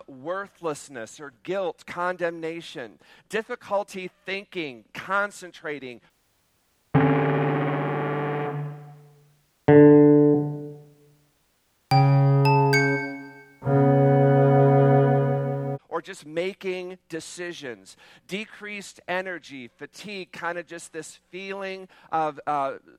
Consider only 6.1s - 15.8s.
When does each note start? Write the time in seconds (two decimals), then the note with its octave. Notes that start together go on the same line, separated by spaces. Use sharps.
6.95 D3 C4 C#4
9.68 D3
11.91 C#3 G5
12.45 A5
12.73 G6 C#7
13.64 C#3 B3